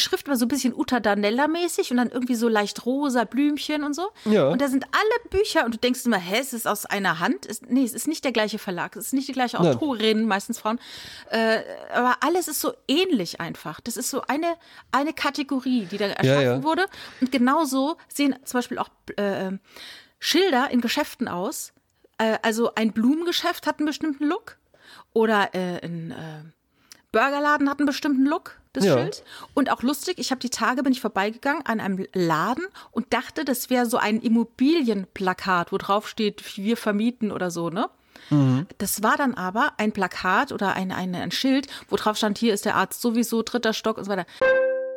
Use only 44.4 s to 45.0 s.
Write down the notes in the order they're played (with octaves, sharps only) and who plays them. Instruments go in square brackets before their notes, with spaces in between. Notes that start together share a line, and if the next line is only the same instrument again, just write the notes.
[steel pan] C5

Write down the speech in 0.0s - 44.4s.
Schrift immer so ein bisschen Uta Danella-mäßig und dann irgendwie so leicht rosa Blümchen und so. Ja. Und da sind alle Bücher und du denkst immer, hä, ist es aus einer Hand? Ist, nee, es ist nicht der gleiche Verlag, es ist nicht die gleiche. Autorin, meistens Frauen. Äh, aber alles ist so ähnlich einfach. Das ist so eine, eine Kategorie, die da erschaffen ja. wurde. Und genauso sehen zum Beispiel auch äh, Schilder in Geschäften aus. Äh, also ein Blumengeschäft hat einen bestimmten Look. Oder äh, ein äh, Burgerladen hat einen bestimmten Look, das Ja. Schild. Und auch lustig, ich habe die Tage, bin ich vorbeigegangen an einem Laden und dachte, das wäre so ein Immobilienplakat, wo drauf steht, wir vermieten oder so, ne? Das war dann aber ein Plakat oder ein, ein, ein Schild, wo drauf stand, hier ist der Arzt sowieso, dritter Stock und so weiter.